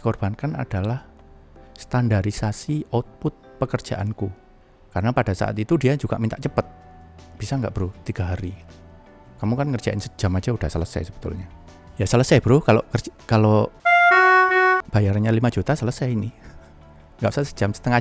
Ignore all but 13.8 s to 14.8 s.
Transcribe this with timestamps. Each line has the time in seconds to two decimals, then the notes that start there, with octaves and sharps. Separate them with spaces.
13.86 F5
14.11 F#4
14.50 F#4